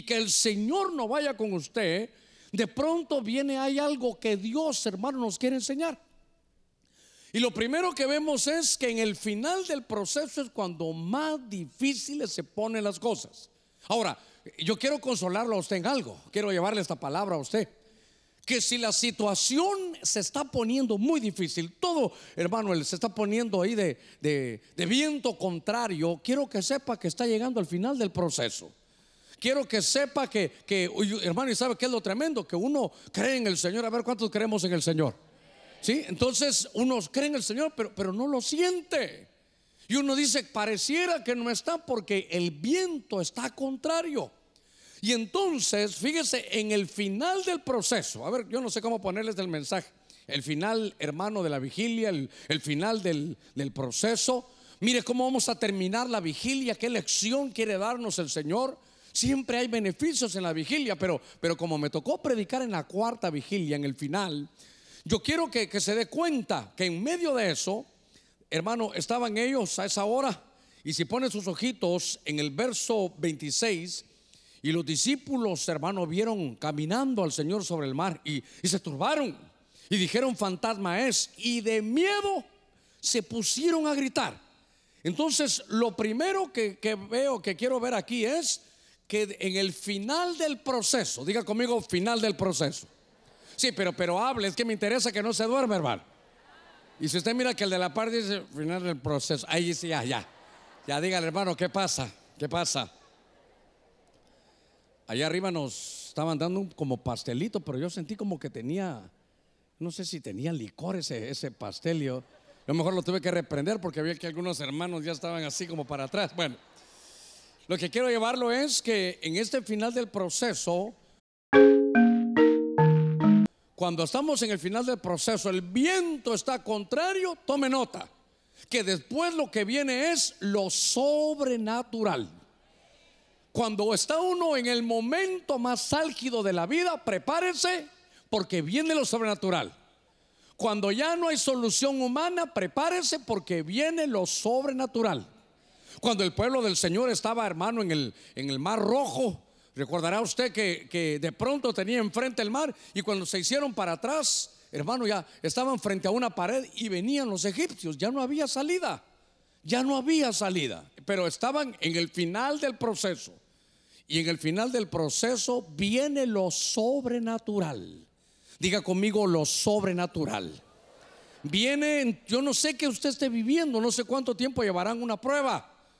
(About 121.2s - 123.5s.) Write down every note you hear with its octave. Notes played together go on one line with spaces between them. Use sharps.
C#4 G#4 C5
A#3
D#4 A#4
D#3
G#3 D#4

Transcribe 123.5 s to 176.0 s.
cuando estamos en el final del proceso, el viento está contrario, tome nota, que después lo que viene es lo sobrenatural. Cuando está uno en el momento más álgido de la vida, prepárese porque viene lo sobrenatural. Cuando ya no hay solución humana, prepárese porque viene lo sobrenatural. Cuando el pueblo del Señor estaba, hermano, en el, en el mar rojo, recordará usted que, que de pronto tenía enfrente el mar y cuando se hicieron para atrás, hermano, ya estaban frente a una pared y venían los egipcios, ya no había salida, ya no había salida, pero estaban en el final del proceso. Y en el final del proceso viene lo sobrenatural. Diga conmigo lo sobrenatural. Viene, yo no sé que usted esté viviendo, no sé cuánto tiempo llevarán una prueba,